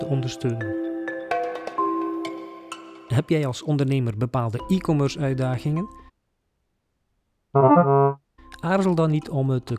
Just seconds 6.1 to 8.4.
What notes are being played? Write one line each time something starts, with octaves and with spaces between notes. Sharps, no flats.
C#3
C3
D4
F3
C#3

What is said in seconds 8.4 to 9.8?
Aarzel dan niet om me te